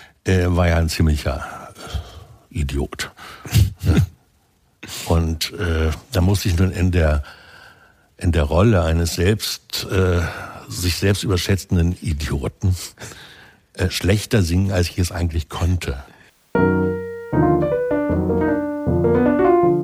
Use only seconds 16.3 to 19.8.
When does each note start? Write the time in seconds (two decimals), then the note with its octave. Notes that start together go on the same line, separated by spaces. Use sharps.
16.55 F#2 D#3 F#3 A#4
17.33 D#2 D3 F3 D#4
17.42 F4
17.62 D5
17.72 B4
17.91 D4
18.09 F2 D#3 F#3
18.29 A#3
18.41 D#4
18.48 D4
18.86 F2 D3 F3
19.04 A#3
19.15 B3
19.26 D4
19.39 F#4
19.44 F4
19.63 D3 F3